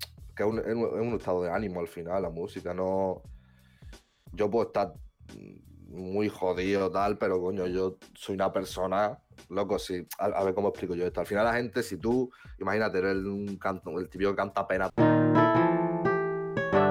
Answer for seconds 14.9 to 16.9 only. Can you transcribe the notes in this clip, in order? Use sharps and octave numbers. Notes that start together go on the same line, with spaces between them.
A#2 D#3 D#4 F4
E4 A4
E3 F3
G4
C#5
G2 D3 D4 E5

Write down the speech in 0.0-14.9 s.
que es un, es un- es un estado de ánimo al final, la música, no... Yo puedo estar muy jodido tal, pero coño, yo soy una persona, loco, sí, a, a ver cómo explico yo esto. Al final la gente, si tú, imagínate, eres un canto, el típico que canta pena